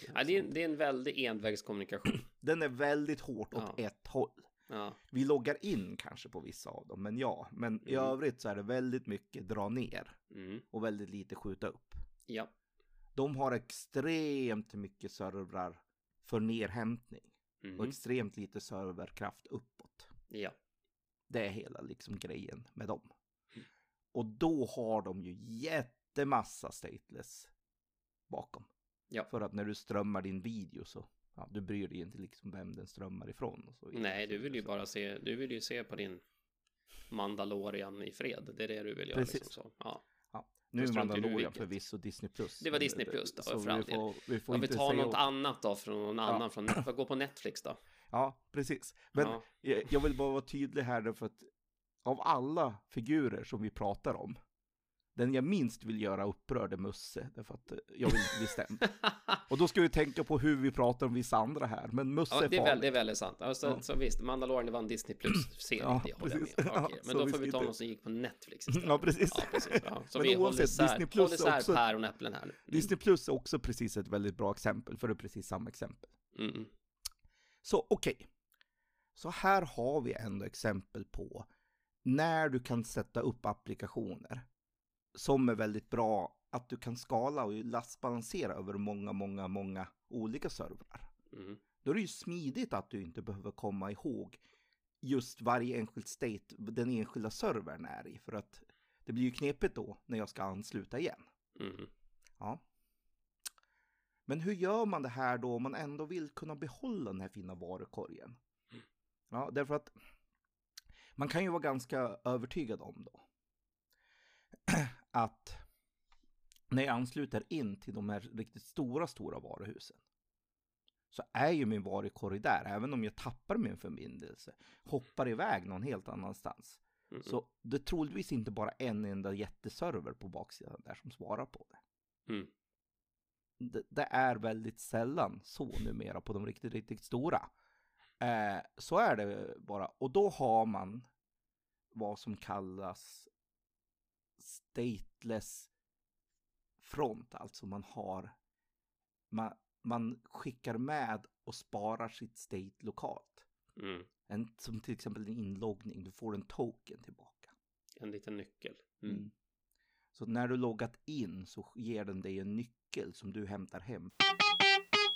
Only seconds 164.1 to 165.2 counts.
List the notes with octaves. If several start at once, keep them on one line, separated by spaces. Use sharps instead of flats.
G4
G#4
G4
G#4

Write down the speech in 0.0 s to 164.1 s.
Ja, det, är, det är en väldig envägskommunikation. Den är väldigt hårt åt Ja. ett håll. Ja. Vi loggar in kanske på vissa av dem, men ja. Men i Mm. övrigt så är det väldigt mycket dra ner Mm. och väldigt lite skjuta upp. Ja. De har extremt mycket servrar för nerhämtning och Mm. extremt lite serverkraft uppåt. Ja. Det är hela liksom grejen med dem. Mm. Och då har de ju jättemassa stateless bakom. Ja. För att när du strömmar din video så, ja, du bryr dig inte liksom vem den strömmar ifrån. Och så. Nej, du vill ju bara se, du vill ju se på din Mandalorian i fred. Det är det du vill göra. Precis. Liksom så. Ja. Ja, nu är Mandalorian förvisso Disney Plus. Det var Disney Plus då, Så för all vi får, vi får Om vi tar något åt- annat då från någon Ja. annan från Netflix. Gå på Netflix då. Ja, precis. Men Ja. jag, jag vill bara vara tydlig här därför att av alla figurer som vi pratar om, den jag minst vill göra upprörd är Musse, därför att eh, jag vill bli stämd. Och då ska vi tänka på hur vi pratar om vissa andra här, men Musse Ja, är det, är farlig. väl, det är väldigt sant. Alltså, Ja. Så visst, Mandalorian var en Disney Plus-serie. Ja, det håller jag med. Okej, Men då får vi ta inte- någon som gick på Netflix istället. Ja, precis. Ja, precis. Ja. Så Men vi håller oavsett, isär, Disney Plus håller isär också- päron och äpplen här nu. Mm. Disney Plus är också precis ett väldigt bra exempel, för det är precis samma exempel. Mm. Så okej. Så här har vi ändå exempel på när du kan sätta upp applikationer som är väldigt bra att du kan skala och lastbalansera över många, många, många olika servrar. Mm. Då är det ju smidigt att du inte behöver komma ihåg just varje enskild state den enskilda servern är i för att det blir ju knepigt då när jag ska ansluta igen. Mm. Ja. Men hur gör man det här då om man ändå vill kunna behålla den här fina varukorgen? Ja, därför att man kan ju vara ganska övertygad om då att när jag ansluter in till de här riktigt stora, stora varuhusen så är ju min varukorg där, även om jag tappar min förbindelse, hoppar iväg någon helt annanstans. Mm. Så det är troligtvis inte bara en enda jätteserver på baksidan där som svarar på det. Mm. Det, det är väldigt sällan så numera på de riktigt, riktigt stora. Eh, så är det bara. Och då har man vad som kallas stateless front. Alltså man har, man, man skickar med och sparar sitt state lokalt. Mm. En, som till exempel en inloggning, du får en token tillbaka. En liten nyckel. Mm. Mm. Så när du loggat in så ger den dig en nyckel som du hämtar hem